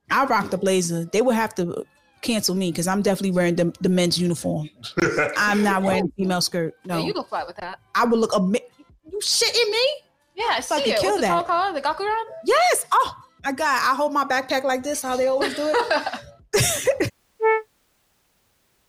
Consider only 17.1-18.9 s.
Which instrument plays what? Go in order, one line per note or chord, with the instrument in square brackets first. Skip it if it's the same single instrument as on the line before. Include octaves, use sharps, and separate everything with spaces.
[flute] A4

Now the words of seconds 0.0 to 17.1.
I rock the blazer. They would have to cancel me because I'm definitely wearing the, the men's uniform. I'm not wearing the female skirt. No, Yeah, you look fly with that. I would look. a Ami- you shitting me? Yeah, I see Fucking it. kill What's the that. tall collar? The Gakuran? Yes. Oh my god, I hold my backpack like this. How they always do it.